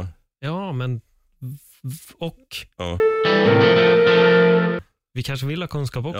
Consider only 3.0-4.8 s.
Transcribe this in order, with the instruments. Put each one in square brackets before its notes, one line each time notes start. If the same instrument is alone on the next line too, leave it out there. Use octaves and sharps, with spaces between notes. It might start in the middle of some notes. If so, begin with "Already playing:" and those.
Already playing: [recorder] A4
[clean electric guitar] E3 G3
[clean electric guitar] A2 C3 [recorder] A#4
[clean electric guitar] F3 A3
F3 A3
F3 A3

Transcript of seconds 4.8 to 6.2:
Vi kanske vill ha kunskap också.